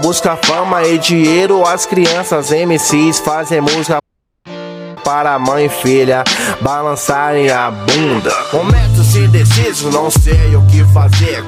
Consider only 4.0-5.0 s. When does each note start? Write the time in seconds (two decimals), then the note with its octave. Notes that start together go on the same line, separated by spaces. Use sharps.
4.47 F3 D4 A#4